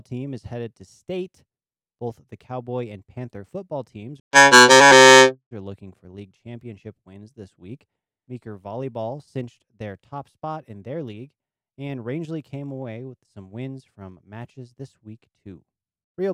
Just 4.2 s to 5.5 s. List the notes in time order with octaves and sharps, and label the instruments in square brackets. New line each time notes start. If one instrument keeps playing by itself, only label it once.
[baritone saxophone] C#3
B2
C3
C#3
C3